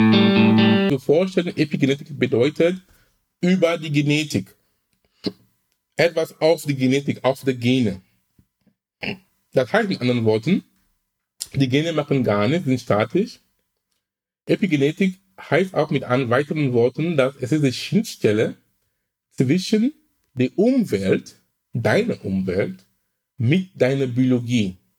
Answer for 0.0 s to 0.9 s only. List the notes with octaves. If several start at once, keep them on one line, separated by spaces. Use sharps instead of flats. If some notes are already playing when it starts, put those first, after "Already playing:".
Already playing: A2
G3
A2
G3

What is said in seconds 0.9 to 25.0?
dir vorstellen, Epigenetik bedeutet, über die Genetik. Etwas auf die Genetik, auf die Gene. Das heißt in anderen Worten, die Gene machen gar nichts, sind statisch. Epigenetik heißt auch mit weiteren Worten, dass es ist die Schnittstelle zwischen der Umwelt, deiner Umwelt, mit deiner Biologie,